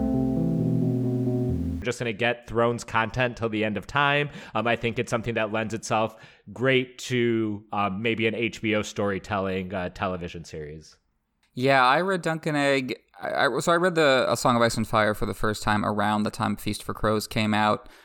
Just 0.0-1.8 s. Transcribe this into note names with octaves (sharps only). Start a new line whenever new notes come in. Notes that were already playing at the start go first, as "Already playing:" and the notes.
Already playing: C2 A3 C4
C3
E3
B2
B2
B2
B2
E2